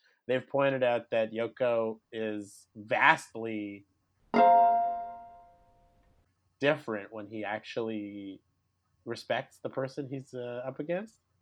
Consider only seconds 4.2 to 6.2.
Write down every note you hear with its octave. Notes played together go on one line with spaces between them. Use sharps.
C5 F5 A#5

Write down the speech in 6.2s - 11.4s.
different when he actually respects the person he's uh, up against.